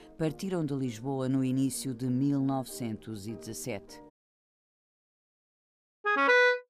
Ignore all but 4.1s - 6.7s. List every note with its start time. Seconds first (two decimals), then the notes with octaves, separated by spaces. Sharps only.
6.06 G#4
6.17 C#4
6.28 B4